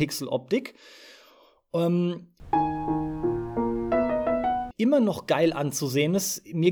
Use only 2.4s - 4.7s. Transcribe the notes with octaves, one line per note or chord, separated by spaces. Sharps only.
D#3 G#5
D#3
A#2
A#3
B3 E5
D#5
B3 E5
F#5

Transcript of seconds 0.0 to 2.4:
Pixeloptik ähm,